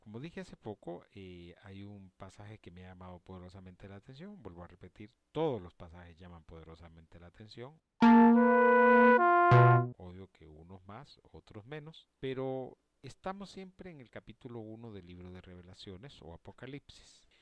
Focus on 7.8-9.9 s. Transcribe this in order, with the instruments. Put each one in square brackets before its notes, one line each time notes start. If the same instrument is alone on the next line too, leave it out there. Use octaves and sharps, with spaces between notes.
[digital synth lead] A#3 [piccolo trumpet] A5
[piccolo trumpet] B4
F4
[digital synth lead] B2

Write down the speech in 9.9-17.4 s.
Obvio que unos más, otros menos. Pero estamos siempre en el capítulo 1 del libro de revelaciones o Apocalipsis.